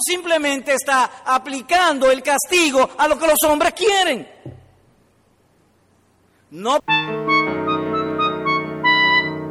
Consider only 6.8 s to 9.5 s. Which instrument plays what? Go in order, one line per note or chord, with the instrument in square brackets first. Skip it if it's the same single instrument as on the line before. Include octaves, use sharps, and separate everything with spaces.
[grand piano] D#3 [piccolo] A5
[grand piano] A3
[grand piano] D#4 [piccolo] C#6
[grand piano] F#2
[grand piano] D#3 [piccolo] D#6
[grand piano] A3
[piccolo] E6
[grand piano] D#4
[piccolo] D#6
[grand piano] F#2
[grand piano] D#3 [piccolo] C#6
[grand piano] A3
[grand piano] D#4 [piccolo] B5
[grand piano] F#2
D#3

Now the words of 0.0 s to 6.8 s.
simplemente está aplicando el castigo a lo que los hombres quieren. No